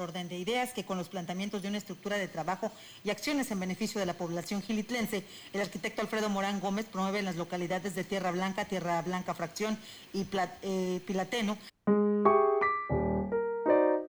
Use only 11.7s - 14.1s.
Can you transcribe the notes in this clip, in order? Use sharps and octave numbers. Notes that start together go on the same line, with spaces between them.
G#3
G4 G#4 E5 C#6
D6 B6
D#1 G3
A#4
D#4 F#4 C5 D5